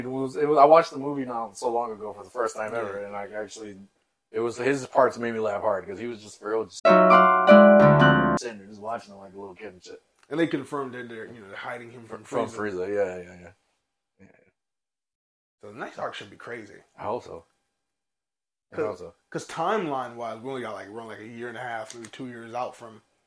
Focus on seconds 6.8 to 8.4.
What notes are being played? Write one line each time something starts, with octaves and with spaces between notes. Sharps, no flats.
F#3 D#4 F4 C#5 E5
F5 F#5 C6 D6
G#3 E4 D5 F#5
D2 D3
F3 C4 F#6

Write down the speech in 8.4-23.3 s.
sitting there, just watching them like a little kid and shit. And they confirmed that they're you know they're hiding him from From Frieza. Frieza, yeah, yeah, yeah. So the next arc should be crazy. I hope so. I hope so. Because timeline wise, we only got like we're like a year and a half, maybe two years out from